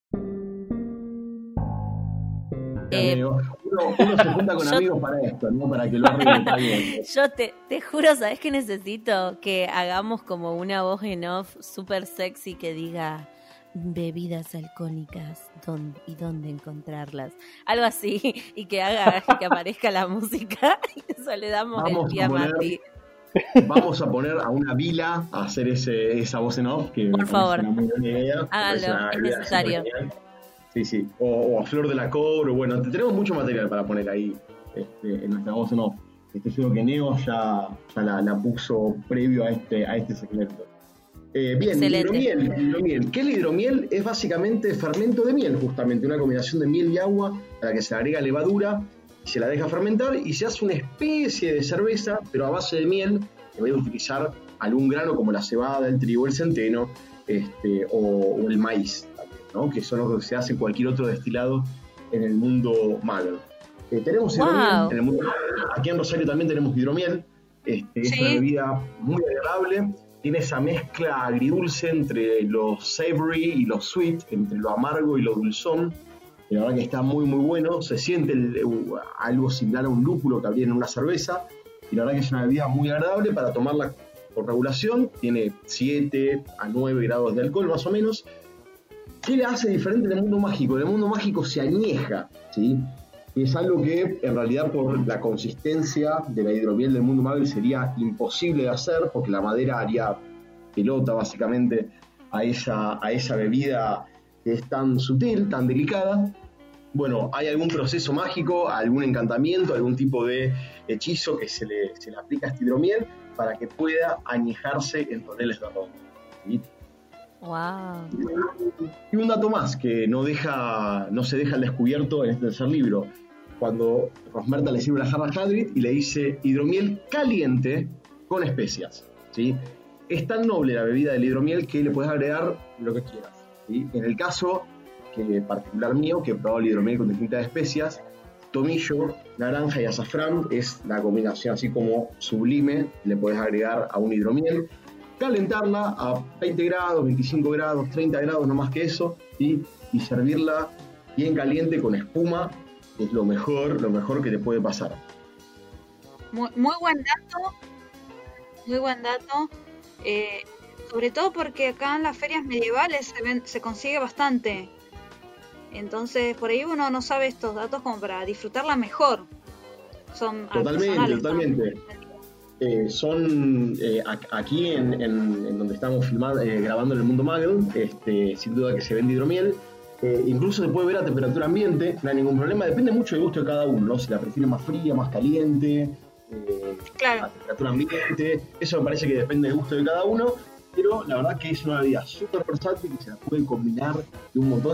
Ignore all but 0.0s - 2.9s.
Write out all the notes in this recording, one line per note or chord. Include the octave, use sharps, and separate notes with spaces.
G3
A#3
G#1
C3
F#2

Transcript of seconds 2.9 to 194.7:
Eh, amigo. Uno, uno se junta con yo- amigos para esto, no para que lo arreglen. Yo te, te juro, ¿sabes qué necesito? Que hagamos como una voz en off súper sexy que diga bebidas alcohólicas ¿dónde- y dónde encontrarlas. Algo así, y que haga que aparezca la música y eso le damos Vamos el pie a poner-. Vamos a poner a una vila a hacer ese, esa voz en off. Que Por favor. idea. Háganlo, es necesario. Sí, sí. O, o a Flor de la Cobra. Bueno, te- tenemos mucho material para poner ahí este, en nuestra voz en off. Estoy seguro que Neo ya, ya la, la puso previo a este, a este segmento. Eh, bien, Excelente. hidromiel, hidromiel. ¿Qué es la hidromiel? Es básicamente fermento de miel, justamente, una combinación de miel y agua a la que se le agrega levadura se la deja fermentar y se hace una especie de cerveza, pero a base de miel, en vez de utilizar algún grano como la cebada, el trigo, el centeno este, o, o el maíz, ¿no? que son lo que se hace en cualquier otro destilado en el mundo malo. Eh, tenemos Wow. hidromiel en el mundo Aquí en Rosario también tenemos hidromiel. Este, Es una bebida muy agradable. Tiene esa mezcla agridulce entre lo savory y lo sweet, entre lo amargo y lo dulzón. La verdad que está muy, muy bueno. Se siente uh, algo similar a un lúpulo que habría en una cerveza. Y la verdad que es una bebida muy agradable para tomarla por regulación. Tiene 7 a 9 grados de alcohol más o menos. ¿Qué le hace diferente en el mundo mágico? En el mundo mágico se añeja, ¿sí? Y es algo que en realidad por la consistencia de la hidromiel del mundo mágico sería imposible de hacer porque la madera haría pelota básicamente a esa, a esa bebida que es tan sutil, tan delicada. Bueno, hay algún proceso mágico, algún encantamiento, algún tipo de hechizo que se le, se le aplica a esta hidromiel para que pueda añejarse en toneles de ron. ¿sí? Wow. Y un dato más que no, deja, no se deja al descubierto en este tercer libro. Cuando Rosmerta le sirve la jarra a Hagrid y le dice hidromiel caliente con especias. ¿sí? Es tan noble la bebida del hidromiel que le puedes agregar lo que quieras. ¿sí? En el caso que particular mío, que he probado el hidromiel con distintas especias. Tomillo, naranja y azafrán es la combinación así como sublime, le puedes agregar a un hidromiel. Calentarla a 20 grados, 25 grados, 30 grados, no más que eso, ¿sí? y servirla bien caliente con espuma, es lo mejor, lo mejor que te puede pasar. Muy, muy buen dato. Muy buen dato. Eh, sobre todo porque acá en las ferias medievales se, ven- se consigue bastante. Entonces, por ahí uno no sabe estos datos como para disfrutarla mejor. Son Totalmente, totalmente. Eh, son eh, aquí en, en- en donde estamos filmando, eh, grabando en el mundo Magel, este, sin duda que se vende hidromiel. Eh, incluso se puede ver a temperatura ambiente, no hay ningún problema. Depende mucho del gusto de cada uno, ¿no? Si la prefiere más fría, más caliente, eh, Claro. a temperatura ambiente. Eso me parece que depende del gusto de cada uno. Pero la verdad que es una bebida súper versátil que se la puede combinar de un montón